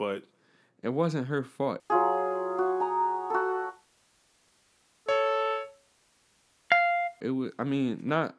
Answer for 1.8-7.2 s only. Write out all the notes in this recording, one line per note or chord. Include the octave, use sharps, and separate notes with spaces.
F#3 F4 G#4
F#4
G#5 A#5 D#6
F#4 A4
A4 C#5
F5